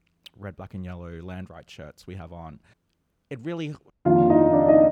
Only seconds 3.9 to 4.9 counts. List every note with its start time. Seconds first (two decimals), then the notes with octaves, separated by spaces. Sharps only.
4.05 F2 D#3 A#3 D4 F4 F5
4.30 D#4 D#5
4.53 D4 D5
4.68 D#4 D#5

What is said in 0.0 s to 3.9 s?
red, black, and yellow land right shirts we have on. It really